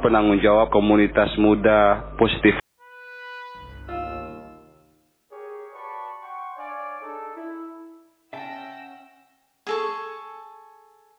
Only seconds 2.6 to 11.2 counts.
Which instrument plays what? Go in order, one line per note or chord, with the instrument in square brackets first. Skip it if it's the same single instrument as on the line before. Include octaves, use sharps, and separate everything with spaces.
[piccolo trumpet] B4
[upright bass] G1 C2
[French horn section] D#2 [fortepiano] F4 [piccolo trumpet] E6
[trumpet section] G4 G#4 A#4 C#5
F#4 B4 D5 A5 B5 C#6
F#5 G5 C6 C#6
D4 C#5 D5 F5 G#5
D4 D#4 G#4 A4
E4
[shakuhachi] C#4 [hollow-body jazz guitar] E5 A5 [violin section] F#5 E6 A#6 [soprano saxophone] G5
[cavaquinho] G#4 A4 C#6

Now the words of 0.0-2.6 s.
penanggung jawab komunitas muda positif